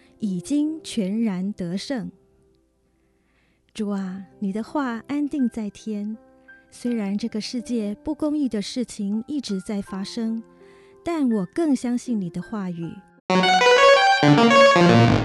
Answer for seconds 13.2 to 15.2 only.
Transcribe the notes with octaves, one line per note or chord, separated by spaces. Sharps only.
F#3
F#5
B4
C#5
G5
D3
A#3
C#5
F3
A#2
G#1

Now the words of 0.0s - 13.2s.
已经全然得胜。主啊，你的话安定在天。虽然这个世界不公义的事情一直在发生，但我更相信你的话语，